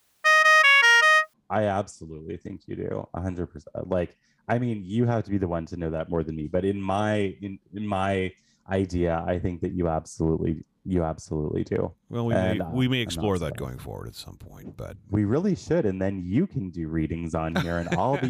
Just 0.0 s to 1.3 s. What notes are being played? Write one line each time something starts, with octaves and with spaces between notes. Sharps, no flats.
D#5
D#5
C#5
A#4
D#5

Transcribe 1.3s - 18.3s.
I absolutely think you do. 100%. Like I mean, you have to be the one to know that more than me, but in my in, in my idea, I think that you absolutely you absolutely do. well we and, may, uh, we may I'm explore that going forward at some point but We really should and then you can do readings on here and I'll be